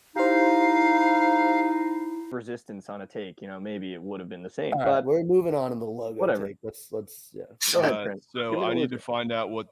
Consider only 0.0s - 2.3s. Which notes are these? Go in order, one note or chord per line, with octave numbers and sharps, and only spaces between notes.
D#4 E4 G4 C5 F5